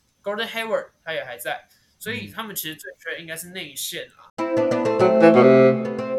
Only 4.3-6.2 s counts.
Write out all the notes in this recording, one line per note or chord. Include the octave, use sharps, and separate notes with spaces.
C4 E4
B3 D4
B3 D4
A3 C4
F#3 A3 C4
E3
B2
C3
B3
C4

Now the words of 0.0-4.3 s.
Gordon Hayward 他也还在，所以他们其实最缺应该是内线啦。